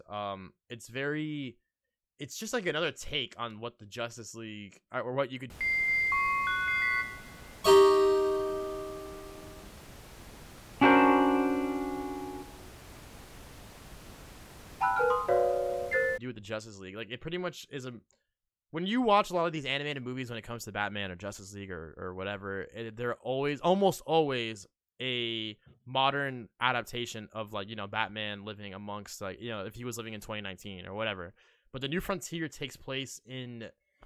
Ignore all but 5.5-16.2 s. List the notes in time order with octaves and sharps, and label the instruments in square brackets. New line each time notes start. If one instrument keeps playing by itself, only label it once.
[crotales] C7
C7
C#6
F#6
C7
B6
[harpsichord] D#4 G4 D#5 C#6
[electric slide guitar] C#4 D4 F#4 G4 A#4 C5
[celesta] G5 A5 B5 E6 F#6
A#4 B4 G#5 F6
C6 D#6
F#4 B4 C#5 D5 F5
A#4 C5 A6 C7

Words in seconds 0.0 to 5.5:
Um, it's very. It's just like another take on what the Justice League or or what you could